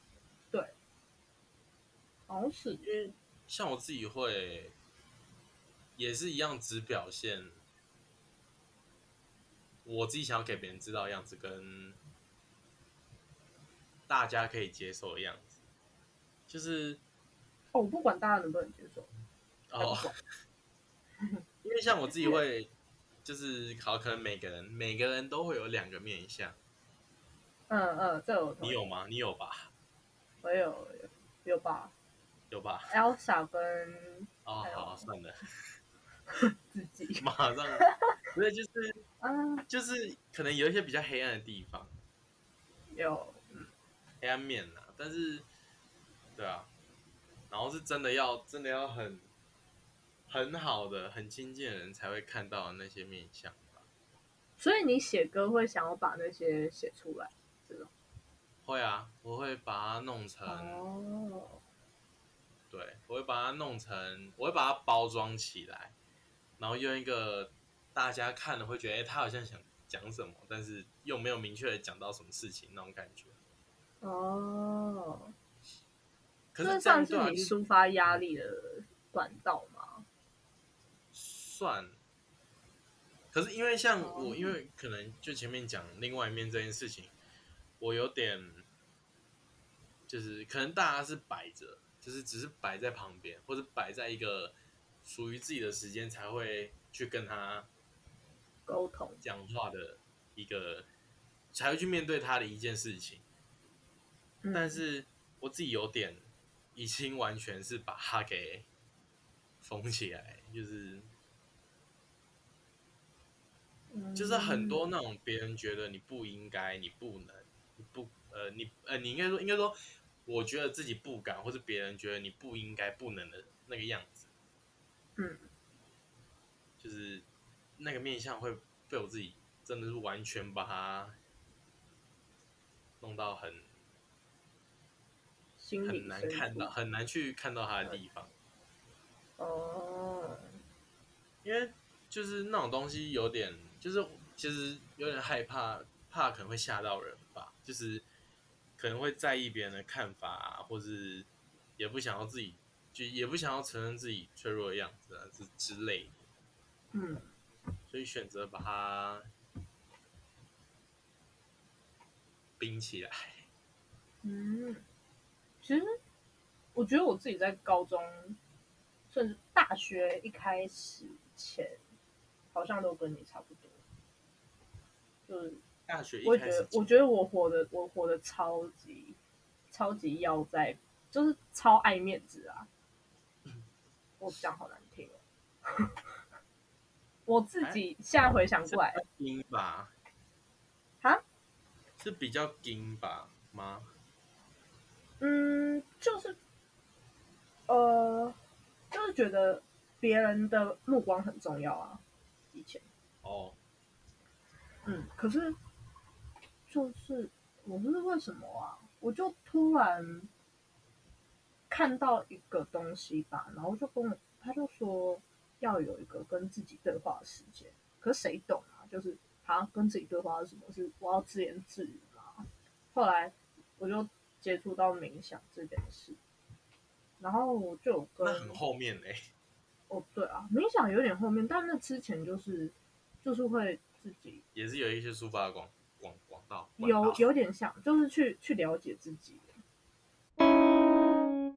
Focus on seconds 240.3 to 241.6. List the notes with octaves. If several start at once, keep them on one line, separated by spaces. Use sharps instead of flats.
C#4 D#4 E4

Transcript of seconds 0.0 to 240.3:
对，好像是因为像我自己会，也是一样，只表现我自己想要给别人知道的样子，跟大家可以接受的样子，就是哦，我不管大家能不能接受，哦，因为像我自己会，就是好，可能每个人每个人都会有两个面相，嗯嗯，这我你有吗？你有吧？我有有有吧？有吧？Elsa 跟 哦，好算了，自己马上，不是就是啊，就是可能有一些比较黑暗的地方，有黑暗面呐，但是对啊，然后是真的要真的要很很好的很亲近的人才会看到那些面相吧。所以你写歌会想要把那些写出来，这种会啊，我会把它弄成，哦，对，我会把它弄成，我会把它包装起来，然后用一个大家看了会觉得，哎、他好像想讲什么，但是又没有明确的讲到什么事情那种感觉。哦，可这算是你抒发压力的管道吗？算。可是因为像哦我，因为可能就前面讲另外一面这件事情，我有点就是可能大家是摆着，就是只是摆在旁边，或者摆在一个属于自己的时间才会去跟他沟通，讲话的一个，才会去面对他的一件事情。嗯但是我自己有点已经完全是把它给封起来，就是就是很多那种别人觉得你不应该、你不能、你不呃你呃你应该说应该说，我觉得自己不敢，或是别人觉得你不应该、不能的那个样子，嗯，就是那个面相会被我自己真的是完全把它弄到很心很难看到、很难去看到他的地方，哦，因为就是那种东西有点，就是其实有点害怕，怕可能会吓到人吧，就是可能会在意别人的看法啊，或是也不想要自己，就也不想要承认自己脆弱的样子啊，之之类的，嗯，所以选择把它冰起来。嗯，其实我觉得我自己在高中，甚至大学一开始前，好像都跟你差不多。就是大学一我觉开始得，我觉得我活的，我活的超级超级要在，就是超爱面子啊。我讲好难听哦。我自己现在回想过来，硬吧，哈，是比较硬吧吗？嗯，就是，呃，就是觉得别人的目光很重要啊。以前，哦，嗯，可是就是我不知道为什么啊，我就突然看到一个东西吧，然后就跟我他就说要有一个跟自己对话的时间，可是谁懂啊？就是他跟自己对话是什么？是我要自言自语吗？后来我就接触到冥想这件事，然后我就有跟那很后面嘞、哦，对啊，冥想有点后面，但那之前就是就是会自己也是有一些抒发的广广广道，管有道。有点像，就是去去了解自己。